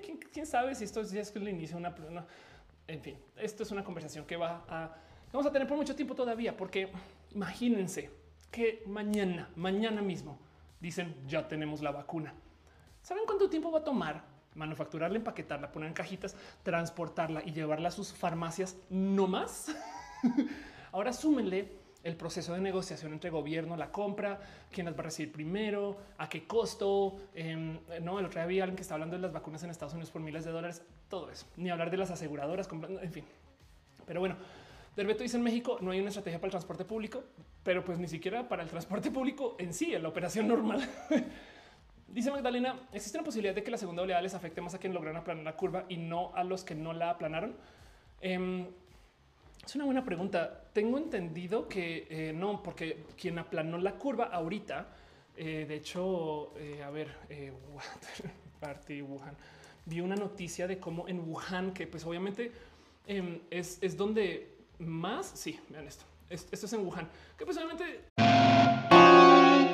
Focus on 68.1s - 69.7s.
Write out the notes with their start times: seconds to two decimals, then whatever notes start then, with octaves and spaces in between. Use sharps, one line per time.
68.18 A2 C3 F5
68.91 F3 C#4 D#4 F#4 G5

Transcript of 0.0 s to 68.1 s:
¿quién, sabe si esto ya es el inicio de una, En fin, esto es una conversación que va vamos a tener por mucho tiempo todavía, porque imagínense que mañana, mañana mismo dicen ya tenemos la vacuna. ¿Saben cuánto tiempo va a tomar manufacturarla, empaquetarla, poner en cajitas, transportarla y llevarla a sus farmacias? No más. Ahora súmenle el proceso de negociación entre gobierno, la compra, quién las va a recibir primero, a qué costo. Em, no, el otro día había alguien que está hablando de las vacunas en Estados Unidos por miles de dólares, todo eso, ni hablar de las aseguradoras comprando, en fin. Pero bueno, Derbeto dice en México no hay una estrategia para el transporte público, pero pues ni siquiera para el transporte público en sí, en la operación normal. Dice Magdalena, ¿existe una posibilidad de que la segunda oleada les afecte más a quien lograron aplanar la curva y no a los que no la aplanaron? Em, es una buena pregunta. Tengo entendido que eh, no, porque quien aplanó la curva ahorita, eh, de hecho, eh, a ver, Party Wuhan, vi una noticia de cómo en Wuhan, que pues obviamente em, es, es, donde más, sí, vean esto, esto es en Wuhan, que pues obviamente